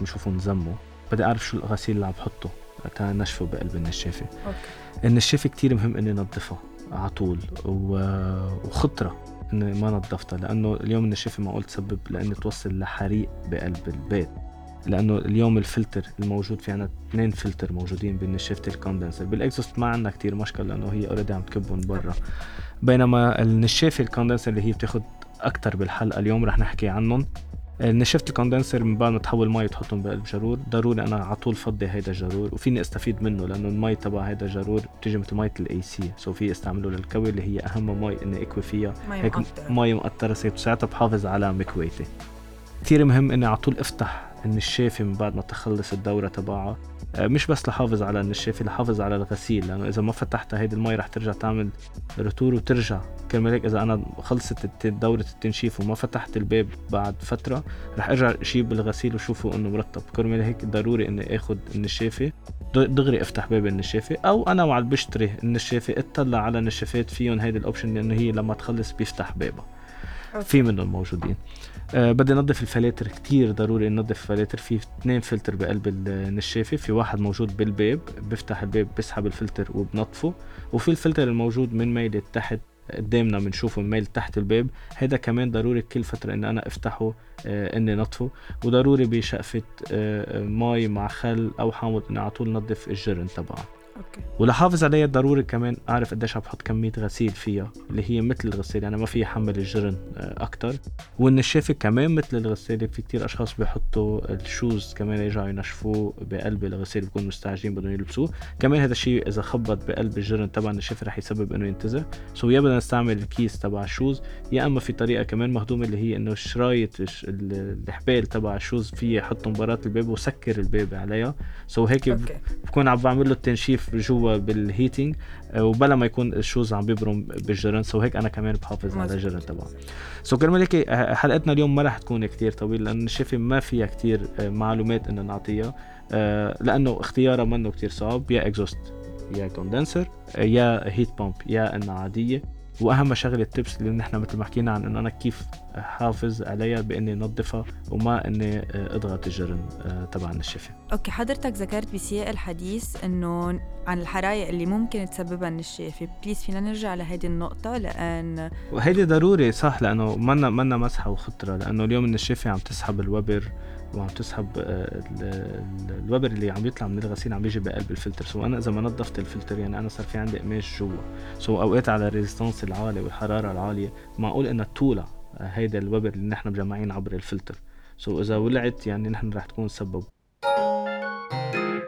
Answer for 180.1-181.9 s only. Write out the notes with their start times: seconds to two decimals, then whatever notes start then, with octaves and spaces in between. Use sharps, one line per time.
180.43 A#4 C#5 G#5 A#5 D#6
180.57 G#3
180.86 F5 A5
181.02 A#4 C#6 F#6
181.31 C3 D#3 C5
181.53 E3 F3 G#3 D#6 A6 D#7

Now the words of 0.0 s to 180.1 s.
بنشوفه نزمه بدي أعرف شو الغسيل اللي عم بحطه تنشفه بقلب النشافة. okay. النشافة كتير مهم إني نظفها على طول وخطرة إني ما نظفتها لأنه اليوم النشافة معقول تسبب لأني توصل لحريق بقلب البيت. لأنه اليوم الفلتر الموجود في عنا اثنين فلتر موجودين بالنشافه ال condenser بال exhaust ما عندنا كتير مشكلة لأنه هي already عم تكبهم برا. بينما النشافه ال condenser اللي هي بتاخد أكثر بالحلقة اليوم رح نحكي عنهم. نشافة ال condenser من بعد ما تحول مي وتحطهم بقلب جرور. ضروري أنا على طول فضي هيدا الجرور وفيني أستفيد منه لأنه المي تبع هيدا الجرور بتيجي مثل ميه ال AC so فيي استعمله للكوي اللي هي أهم مي إني اكوي فيها مي هيك مقطرة. مي مقطرة ساعتها بحافظ على مكويتي. كثير مهم إني على طول أفتح النشافه من بعد ما تخلص الدورة تبعها آه، مش بس لحافظ على النشافه لحافظ على الغسيل. لأنه إذا ما فتحتها هيدي المي رح ترجع تعمل retour وترجع. كرمال هيك إذا أنا خلصت دورة التنشيف وما فتحت الباب بعد فترة رح أرجع اشيل الغسيل وشوفه إنه مرطب. كرمال هيك ضروري إني آخذ النشافه دغري أفتح باب النشافه أو أنا وعم بشتري النشافه اطلع على نشافات فيهم هيدي ال option لأنه هي لما تخلص بيفتح بابها. في منهم موجودين. أه بدي نظف الفلاتر كتير ضروري ننظف الفلاتر في اثنين فلتر بقلب النشافة في واحد موجود بالباب بفتح الباب بسحب الفلتر وبنظفه. وفي الفلتر الموجود من ميلة تحت قدامنا بنشوفه من ميل تحت الباب. هذا كمان ضروري كل فترة ان أنا أفتحه آه إني نظفه وضروري بشقفة آه مي مع خل أو حامض إني على طول نظف الجرن تبعه. okay. ولحافظ عليها ضروري كمان أعرف قديش عم بحط كمية غسيل فيها اللي هي مثل الغسيل يعني ما في يحمل الجرن آه، أكتر. والنشافة كمان مثل الغساله في كتير أشخاص بيحطوا ال shoes كمان يرجعوا ينشفوه بقلب الغسيل بيكونوا مستعجلين بدهم يلبسوه. كمان هذا الشيء إذا خبط بقلب الجرن تبع النشافة رح يسبب إنه ينتزع. so يا بدنا نستعمل الكيس تبع ال shoes يا أما في طريقة كمان مهضومة اللي هي إنه شرايط الحبال تبع ال shoes فيه يحطهم برات الباب وسكر الباب عليها. so هيك بكون عم بعمل له التنشيف جوا بال heating آه، وبلا ما يكون ال shoes عم بيبرم بالجرن so هيك أنا كمان بحافظ على. الجرن تبعه so كرمال هيك آه، حلقتنا اليوم ما رح تكون كتير طويل لأن النشافة ما فيها كتير آه، معلومات إنه نعطيها. لأنه اختيارها منه كتير صعب. يا exhaust يا condenser يا heat pump يا انها عاديه وأهم شغلة ال tips اللي نحن مثل ما حكينا عن إنه أنا كيف حافظ عليها بإني نظفها وما إني آه، أضغط الجرن آه، تبع النشافه okay حضرتك ذكرت بسياق الحديث إنه عن الحرايق اللي ممكن تسببها النشافة. please فينا نرجع لهيدي النقطة لأن وهيدي ضروري صح لأنه منا منا مزحة وخطرة لأنه اليوم النشافة عم تسحب الوبر وعم تسحب آه، الوبر اللي عم يطلع من الغسيل عم يجي بقلب الفلتر. so أنا إذا ما نظفت الفلتر يعني أنا صار في عندي قماش جوا. so أوقات على ال resistance العالي والحرارة العالية معقول إنها تولع هيدا الوبر اللي نحن مجمعين عبر الفلتر. so إذا ولعت يعني نحن رح تكون سبب.